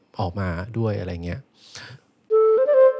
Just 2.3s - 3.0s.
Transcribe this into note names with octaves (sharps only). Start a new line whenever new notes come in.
A4
C5
D5
C5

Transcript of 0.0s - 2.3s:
ออกมาด้วยอะไรเงี้ย